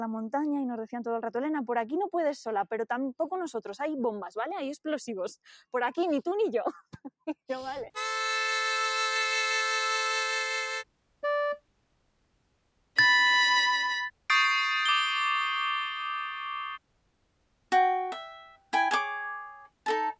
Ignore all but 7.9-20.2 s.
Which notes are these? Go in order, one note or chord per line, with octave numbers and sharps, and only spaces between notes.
A4 C5 E6
D5
B5 A6
C#6 D#6 G6 A6 C7 D7
D6 G7
F#4 G5
E5
E4 G5 G#5
G#4 C#5 D6
D#4 A4 A5